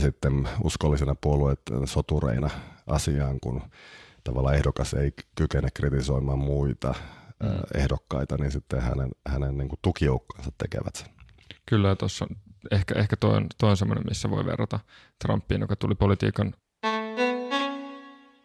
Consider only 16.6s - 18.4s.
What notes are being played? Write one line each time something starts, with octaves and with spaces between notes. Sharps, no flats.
A3
B3
C#4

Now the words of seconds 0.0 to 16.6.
sitten uskollisena puolueet sotureina asiaan, kun tavallaan ehdokas ei kykene kritisoimaan muita mm. ehdokkaita, niin sitten hänen, hänen niin kuin tukijoukkonsa tekevät sen. Kyllä, tuossa ehkä, ehkä toi on, toi on semmoinen, missä voi verrata Trumpiin, joka tuli politiikan